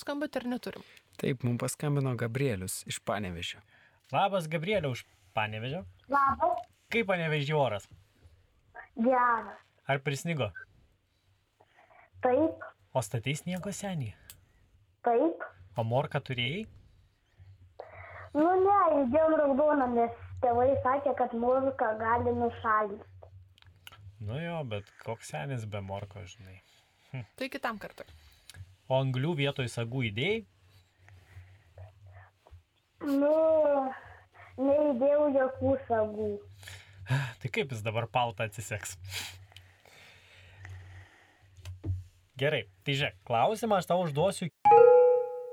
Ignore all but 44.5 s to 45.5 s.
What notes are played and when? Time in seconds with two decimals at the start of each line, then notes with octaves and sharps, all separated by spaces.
44.65 G#5
44.71 A#4
44.77 B4